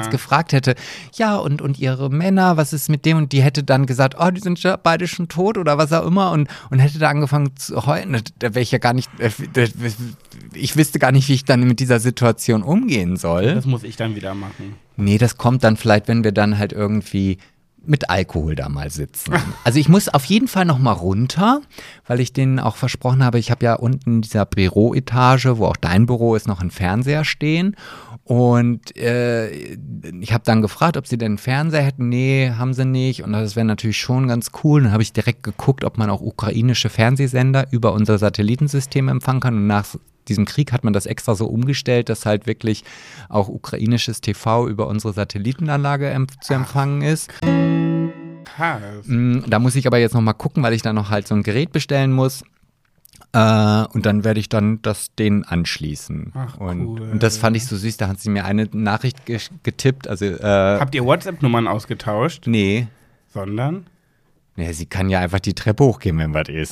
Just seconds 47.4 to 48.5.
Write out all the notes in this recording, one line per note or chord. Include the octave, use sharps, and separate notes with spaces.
E3 C#4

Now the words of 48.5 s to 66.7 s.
Krass. Mm, Da muss ich aber jetzt noch mal gucken, weil ich da noch halt so ein Gerät bestellen muss. Äh, und dann werde ich dann das denen anschließen. Ach, und, cool. und das fand ich so süß. Da hat sie mir eine Nachricht ge getippt. Also, äh, Habt ihr WhatsApp-Nummern ausgetauscht? nee. Sondern? Ja, sie kann ja einfach die Treppe hochgehen, wenn was ist.